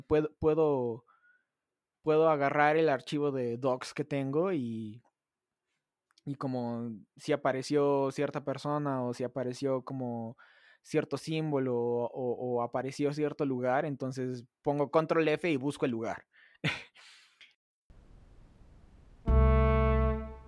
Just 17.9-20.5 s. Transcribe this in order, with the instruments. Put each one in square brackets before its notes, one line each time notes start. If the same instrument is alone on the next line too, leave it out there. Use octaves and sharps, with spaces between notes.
[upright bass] C2 [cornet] A3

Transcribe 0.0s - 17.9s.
Puedo, puedo, puedo agarrar el archivo de docs que tengo y y como si apareció cierta persona o si apareció como cierto símbolo o, apareció cierto lugar, entonces pongo control F y busco el lugar.